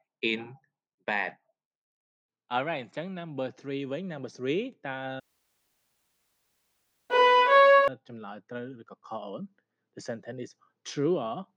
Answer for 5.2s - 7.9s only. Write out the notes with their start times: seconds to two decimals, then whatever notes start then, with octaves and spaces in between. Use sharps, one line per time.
7.11 B4
7.49 C#5